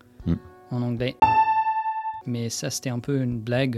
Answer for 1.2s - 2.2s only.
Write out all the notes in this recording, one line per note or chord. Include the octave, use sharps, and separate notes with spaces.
A5